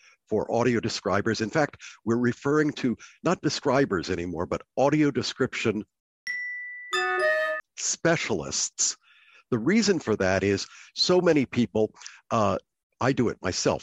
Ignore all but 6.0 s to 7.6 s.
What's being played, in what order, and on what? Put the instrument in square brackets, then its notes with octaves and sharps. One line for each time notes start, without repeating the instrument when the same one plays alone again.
[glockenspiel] B6
[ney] F#4 [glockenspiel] D#6 A6 E7
[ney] D#5 [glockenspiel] A6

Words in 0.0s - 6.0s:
for audio describers. In fact, we're referring to not describers anymore, but audio description